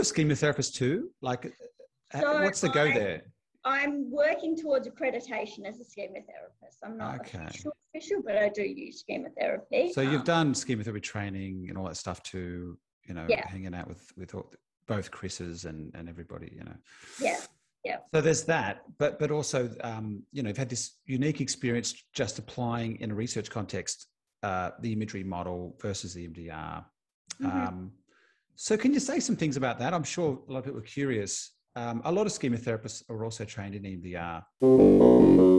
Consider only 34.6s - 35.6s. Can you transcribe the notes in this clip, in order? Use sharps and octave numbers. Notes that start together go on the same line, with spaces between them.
C3
G1
B1
F#1
F#2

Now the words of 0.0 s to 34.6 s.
a schema therapist too? Like, uh, so what's the go I, there? I'm working towards accreditation as a schema therapist. I'm not okay. official, official, but I do use schema therapy. So you've um, done schema therapy training and all that stuff too. You know, yeah. hanging out with with all, both Chris's and and everybody. You know. Yeah. Yeah. So there's that, but but also, um, you know, you've had this unique experience just applying in a research context uh, the imagery model versus the EMDR. Mm-hmm. Um, so can you say some things about that? I'm sure a lot of people are curious um, a lot of schema therapists are also trained in EMDR,